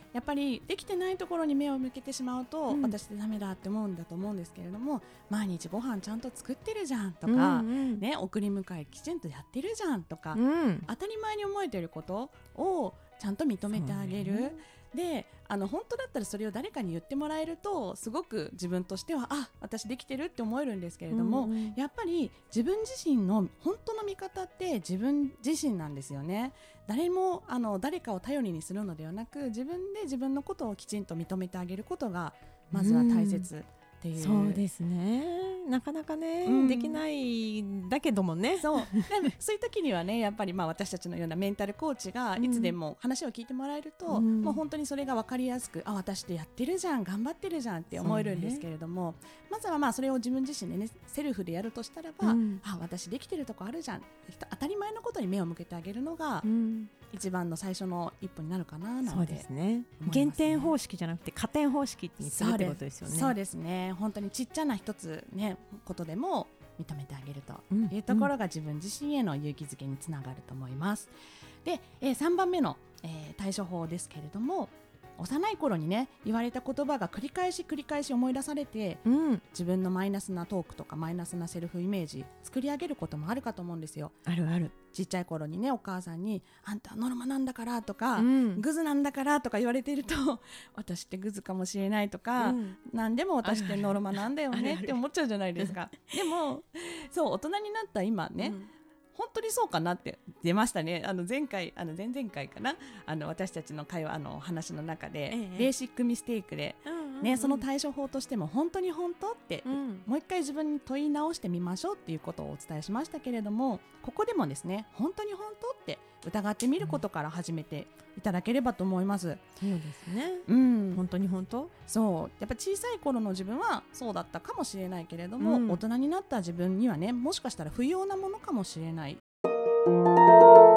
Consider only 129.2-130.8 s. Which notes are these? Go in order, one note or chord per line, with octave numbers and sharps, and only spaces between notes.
A#3 D#5 D#6
A#3
F3
F4 A5
A#5
A3 C5 C6
A#4 A#5
A3
A4 A5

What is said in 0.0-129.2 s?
やっぱりできてないところに目を向けてしまうと、私ってダメだって思うんだと思うんですけれども毎日ご飯ちゃんと作ってるじゃんとか、うんうん、ね、送り迎えきちんとやってるじゃんとか、当たり前に思えてることをちゃんと認めてあげる、であの本当だったらそれを誰かに言ってもらえるとすごく自分としてはあ私できてるって思えるんですけれども、うんうん、やっぱり自分自身の本当の味方って自分自身なんですよね。誰もあの誰かを頼りにするのではなく自分で自分のことをきちんと認めてあげることがまずは大切。うんっていう。そうですね。なかなかね、うん、できない。だけどもね。そう。そういう時にはねやっぱりまあ私たちのようなメンタルコーチがいつでも話を聞いてもらえると、うん、もう本当にそれが分かりやすくあ私ってやってるじゃん頑張ってるじゃんって思えるんですけれども、ね、まずはまあそれを自分自身でねセルフでやるとしたらば、うん、あ私できてるとこあるじゃん。当たり前のことに目を向けてあげるのが、一番の最初の一歩になるかなそうですね、ね、減点方式じゃなくて加点方式にするってことですよね。そうです。ね。本当にちっちゃな一つねことでも認めてあげるというところが自分自身への勇気づけにつながると思います。で、えー、3番目の、えー、対処法ですけれども 幼い頃にね言われた言葉が繰り返し繰り返し思い出されて、うん、自分のマイナスなトークとかマイナスなセルフイメージ作り上げることもあるかと思うんですよ。あるある。ちっちゃい頃にねお母さんに「あんたノルマなんだから」とか、うん、グズなんだから」とか言われていると私ってグズかもしれないとか、うん、何でも私ってノルマなんだよねって思っちゃうじゃないですか。でもそう大人になった今ね、うん本当にそうかなって出ましたね。あの前回あの前々回かな。あの私たちの会話あの話の中で、ええ、ベーシックミステイクで、ね、その対処法としても本当に本当って、うん、もう一回自分に問い直してみましょうっていうことをお伝えしましたけれどもここでもですね本当に本当って疑ってみることから始めていただければと思います。そうですね。うん、本当に本当？そう、やっぱ小さい頃の自分はそうだったかもしれないけれども、うん、大人になった自分にはね、もしかしたら不要なものかもしれない。